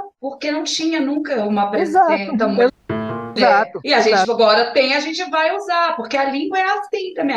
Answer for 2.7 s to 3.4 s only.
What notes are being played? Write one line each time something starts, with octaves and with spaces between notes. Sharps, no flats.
A2
A#2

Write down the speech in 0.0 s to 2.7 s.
porque não tinha nunca uma presidenta exato, mulher.